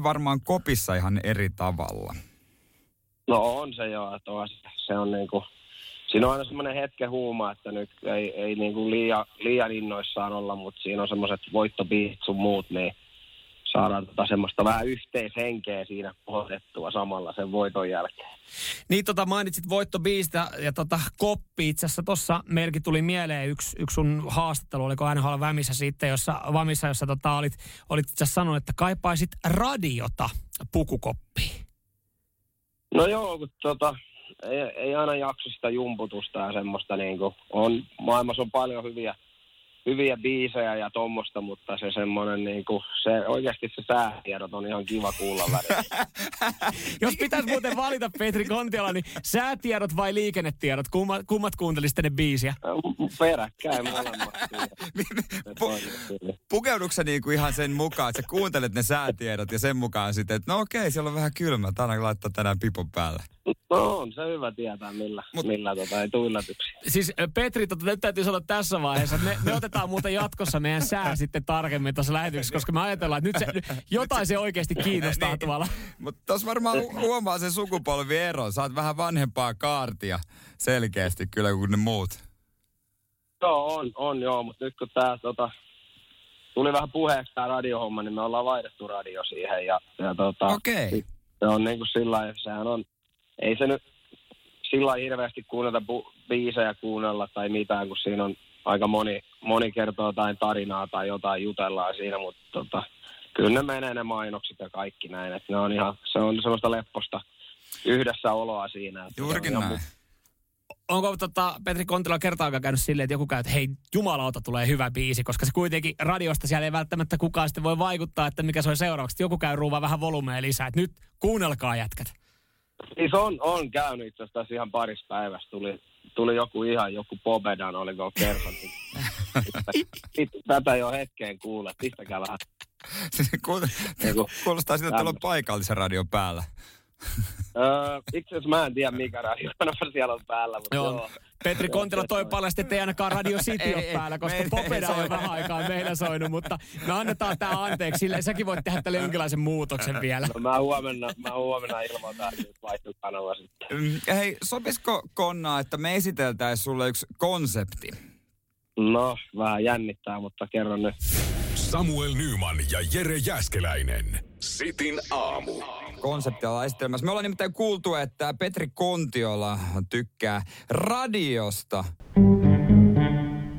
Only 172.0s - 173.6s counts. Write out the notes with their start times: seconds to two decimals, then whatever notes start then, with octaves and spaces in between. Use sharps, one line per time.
172.16 G#1 G3
172.43 G2 D3
172.69 G#1 G#3
172.96 D3